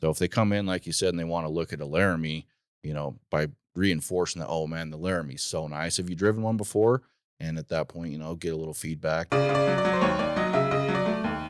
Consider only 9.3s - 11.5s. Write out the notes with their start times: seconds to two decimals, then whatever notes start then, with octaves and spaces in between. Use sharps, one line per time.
9.32 C#3 D5
9.49 C#3
9.55 D5
9.67 F#3
9.78 D5
9.85 F#3
9.93 C5
10.01 D#2 C#5
10.19 D#2 D5
10.36 F#3 D#5
10.53 C#3 E5
10.71 C#3 D#5
10.88 F#3
10.95 D5
11.06 A3
11.24 D#2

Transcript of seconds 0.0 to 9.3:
So if they come in, like you said, and they want to look at a Laramie, you know, by reinforcing that, oh man, the Laramie's so nice. Have you driven one before? And at that point, you know, get a little feedback.